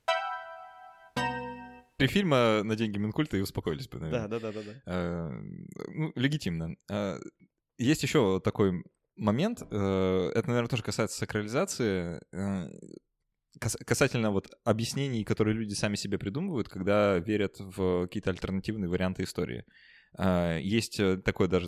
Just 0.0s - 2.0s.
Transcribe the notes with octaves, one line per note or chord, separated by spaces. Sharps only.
E5 F#5 G5 B5 E6 G6
C2 B3 A#5 G6 E7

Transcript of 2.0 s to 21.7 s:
три фильма на деньги Минкульта и успокоились бы, наверное. Да, да, да, да, да. Э, ну, легитимно. Э, Есть еще такой момент, э, это, наверное, тоже касается сакрализации, касательно вот объяснений, которые люди сами себе придумывают, когда верят в какие-то альтернативные варианты истории. Э, Есть э, такое даже